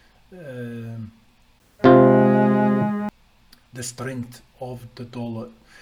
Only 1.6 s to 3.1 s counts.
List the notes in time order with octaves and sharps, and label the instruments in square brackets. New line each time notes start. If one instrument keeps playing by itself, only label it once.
[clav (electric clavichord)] C3 F4 [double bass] G#3